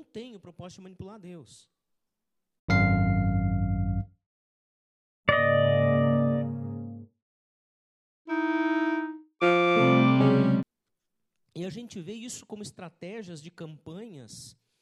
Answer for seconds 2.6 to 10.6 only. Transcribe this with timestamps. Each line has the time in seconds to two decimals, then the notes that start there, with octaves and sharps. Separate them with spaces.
2.69 G#1 F#2 F5 C7
5.29 G#2 C#3 A#3 D5 D#5
8.28 D#4 E4
9.41 F3 D6
9.76 C3 G3 A3
10.20 C#3 F#3 G#3 C#4